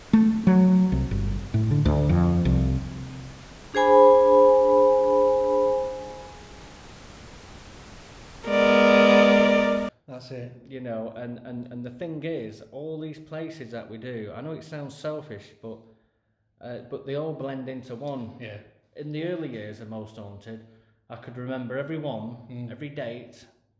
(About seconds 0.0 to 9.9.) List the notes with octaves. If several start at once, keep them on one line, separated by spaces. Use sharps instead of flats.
A3
F#3
C2
G1
A2
D3
D2
F2
C2
D4 G#4 C5 G#5 B5
G#3 B3 A#4 D5